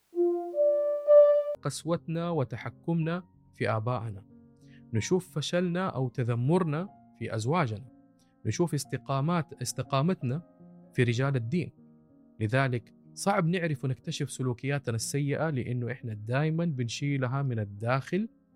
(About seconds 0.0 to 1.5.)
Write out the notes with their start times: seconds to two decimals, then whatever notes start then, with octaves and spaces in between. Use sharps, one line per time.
0.14 F4
0.53 D5
1.07 D5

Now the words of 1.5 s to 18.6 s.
قسوتنا وتحكمنا في آبائنا. نشوف فشلنا أو تذمرنا في أزواجنا. نشوف استقامات استقامتنا في رجال الدين. لذلك صعب نعرف ونكتشف سلوكياتنا السيئة لأنه إحنا دائما بنشيلها من الداخل